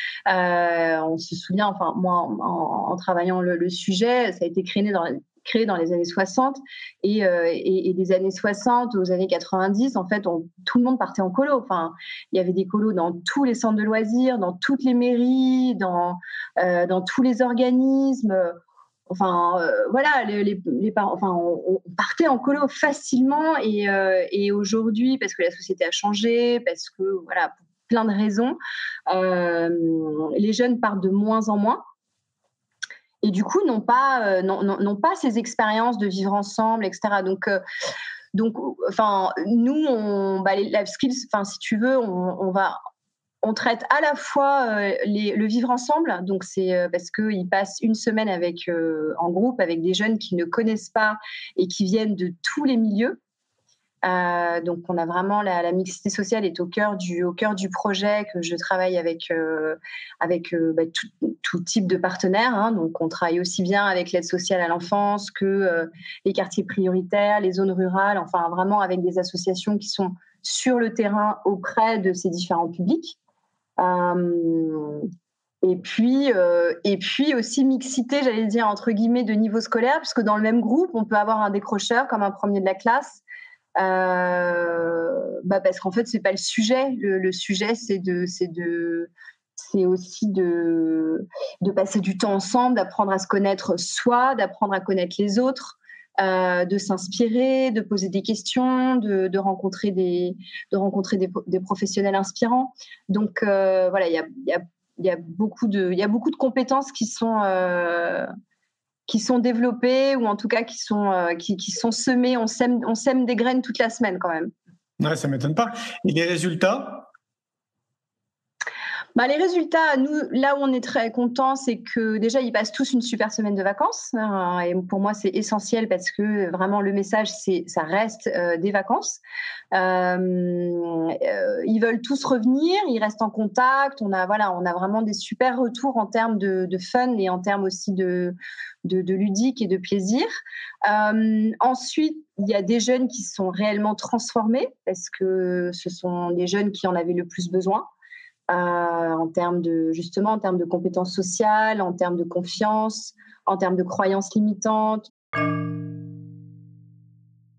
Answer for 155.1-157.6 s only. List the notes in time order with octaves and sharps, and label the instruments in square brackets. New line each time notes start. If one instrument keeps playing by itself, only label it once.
[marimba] A#2 E3 D4 D#5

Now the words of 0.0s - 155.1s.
Euh, on se souvient, enfin moi, en, travaillant le, sujet, ça a été créé dans les années 60 et, euh, et, des années 60 aux années 90, en fait, tout le monde partait en colo. Enfin, il y avait des colos dans tous les centres de loisirs, dans toutes les mairies, dans, euh, dans tous les organismes. Enfin, euh, voilà, les, parents, enfin, on, partait en colo facilement et, euh, et aujourd'hui, parce que la société a changé, parce que voilà, pour plein de raisons, euh, les jeunes partent de moins en moins et du coup n'ont pas, n'ont pas ces expériences de vivre ensemble, etc. Donc donc, enfin, nous, on, bah, les life skills, enfin, si tu veux, on va, on traite à la fois euh, le vivre ensemble, donc c'est euh, parce qu'ils passent une semaine euh, en groupe avec des jeunes qui ne connaissent pas et qui viennent de tous les milieux. donc on a vraiment la, mixité sociale est au cœur du, projet que je travaille avec, avec bah, tout, type de partenaires. Hein. donc on travaille aussi bien avec l'aide sociale à l'enfance que les quartiers prioritaires, les zones rurales, enfin vraiment avec des associations qui sont sur le terrain auprès de ces différents publics. Euh, et puis, euh, et puis aussi mixité, j'allais dire, entre guillemets, de niveau scolaire, puisque dans le même groupe, on peut avoir un décrocheur comme un premier de la classe. Euh, bah parce qu'en fait, c'est pas le sujet. Le, sujet, c'est de, c'est de, c'est aussi de, de passer du temps ensemble, d'apprendre à se connaître soi, d'apprendre à connaître les autres, euh, de s'inspirer, de poser des questions, de, de rencontrer, des, de rencontrer des, professionnels inspirants. Donc euh, voilà, il y a, y, a, y a, beaucoup de, y a beaucoup de compétences qui sont, euh, qui sont développées ou en tout cas qui sont, qui, qui, sont semées. On sème, on sème des graines toute la semaine quand même. Ouais, ça m'étonne pas. Et les résultats? Bah, les résultats, nous, là où on est très content, c'est que déjà, ils passent tous une super semaine de vacances. Hein, et pour moi, c'est essentiel parce que vraiment, le message, c'est ça reste euh, des vacances. Euh, euh, ils veulent tous revenir, ils restent en contact. On a, voilà, on a vraiment des super retours en termes de, fun et en termes aussi de ludique et de plaisir. ensuite, il y a des jeunes qui sont réellement transformés parce que ce sont les jeunes qui en avaient le plus besoin. Euh, en termes de justement en termes de compétences sociales, en termes de confiance, en termes de croyances limitantes.